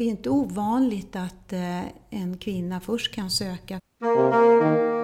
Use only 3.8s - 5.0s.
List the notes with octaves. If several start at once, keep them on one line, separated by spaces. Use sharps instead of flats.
A#3
C3
A#3
D#3 A#3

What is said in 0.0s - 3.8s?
är inte ovanligt att eh, en kvinna först kan söka